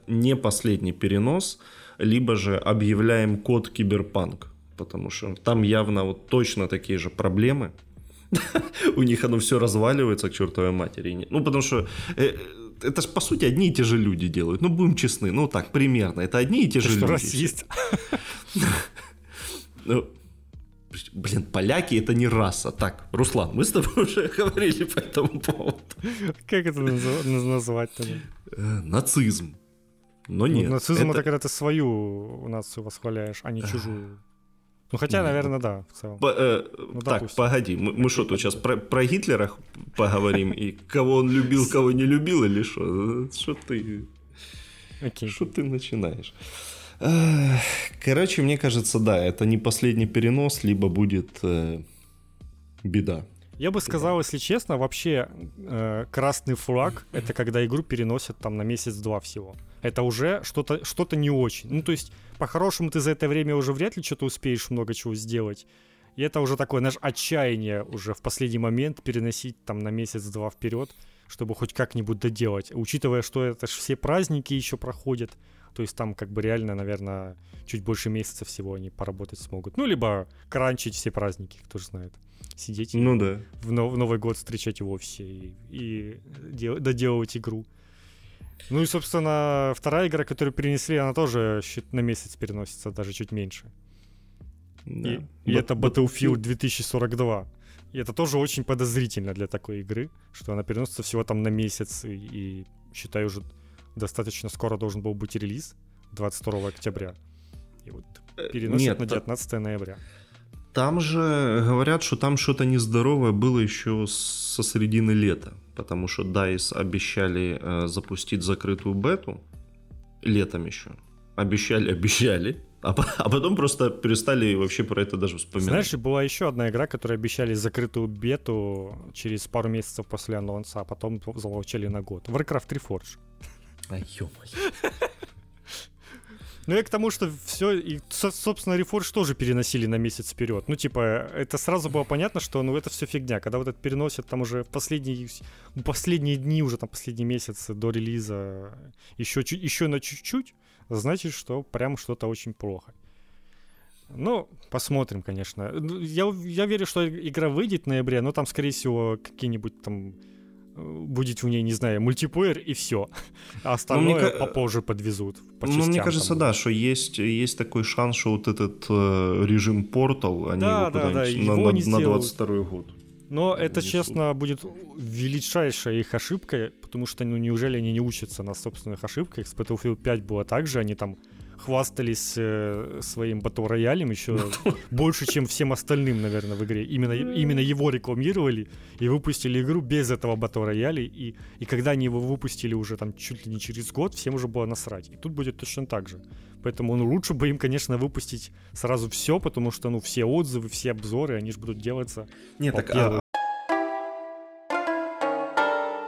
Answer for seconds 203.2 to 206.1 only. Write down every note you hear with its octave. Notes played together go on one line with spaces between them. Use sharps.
G#5
E4 G4
D4 F4 F5
E4
D#3 C#4
G3 D4 A4 A#4